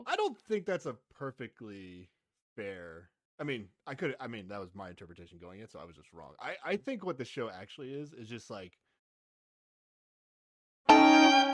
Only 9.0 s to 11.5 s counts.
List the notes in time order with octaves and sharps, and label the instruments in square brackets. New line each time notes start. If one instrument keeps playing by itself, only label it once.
[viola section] C#4 [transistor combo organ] D#4 [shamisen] A4 [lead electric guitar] G5